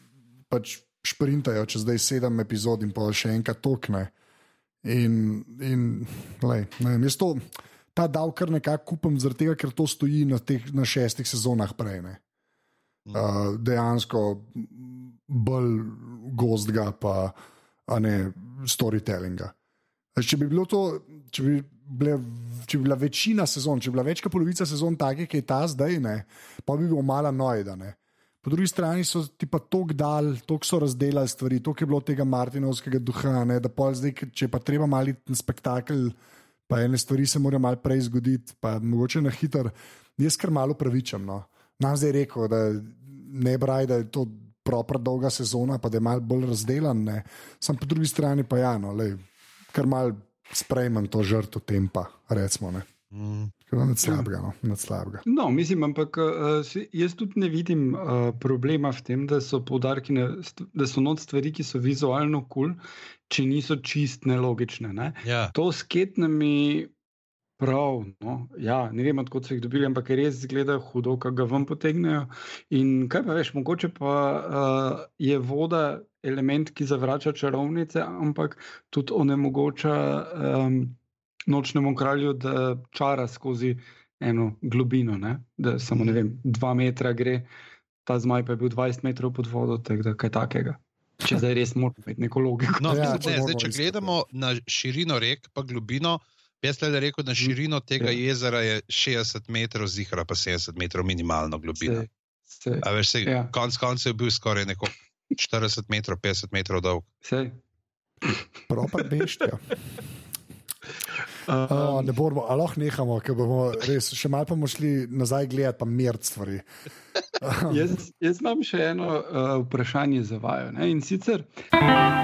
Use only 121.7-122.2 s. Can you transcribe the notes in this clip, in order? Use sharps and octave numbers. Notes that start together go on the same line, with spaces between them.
E4
D3
C4
G4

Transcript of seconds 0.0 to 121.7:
pač šprintajo čez zdaj sedem epizod in pa še enkrat tokne. In, in lej, ne vem, jaz to, ta dal kar nekako kupam, zaradi tega, ker to stoji na, teh, na šestih sezonah prej. Ne. Uh, dejansko bolj gozdga, pa ne storytellinga. Če bi bilo to, če bi, bile, če bi bila večina sezon, če bi bila več kot polovica sezon take, ki je ta zdaj, ne, pa bi bil mala nojda. Ne. Po drugi strani so ti pa tako dal, tako so razdelali stvari, tako je bilo tega Martinovskega duha, ne, da pol zdaj, če pa treba mali na spektakel, pa ene stvari se morajo malo prej zgoditi, pa mogoče na hiter. Jaz kar malo pravičam. No. Nam zdaj rekel, da ne braj, da je to propra dolga sezona, pa da je malo bolj razdeljen. ne. Sam po drugi strani pa ja, no, lej, kar mal sprejmem to žrtvo tempa, recimo. Ne. Mm. Nad slabega, no, nad slabega. No, mislim, ampak si- jaz tudi ne vidim uh, problema v tem, da so poudarki, da so not stvari, ki so vizualno kul, cool, če niso čist nelogične. Ne? Ja. To s ketnami. Prav, no, ja, ne vem, odkot so jih dobili, ampak res izgledajo hudo, kako ga vam potegnejo. In kaj pa veš, mogoče pa uh, je voda element, ki zavrača čarovnice, ampak tudi onemogoča um, nočnemu kralju, da čara skozi eno globino, ne? da samo ne vem, dva metra gre, ta zmaj pa je bil 20 metrov pod vodo, tako da kaj takega. Če zdaj res moramo imeti neko logiko. No, Ja, ja, ne, zdaj, če iskati. gledamo na širino rek, pa globino. Jaz le rekel, da širino tega Ja. jezera je 60 metrov, zihra pa 70 metrov minimalno globina. Se, se, A veš, se, Ja. ja. konc koncev je bil skoraj neko 40 metrov, 50 metrov dolg. se. Propa beštja. Uh, ne bomo, ali lahko nehamo, ker bomo res še malo bomo šli nazaj gledati, pa mer stvari. Jaz, jaz imam še eno uh, vprašanje za vaju. Ne? In sicer,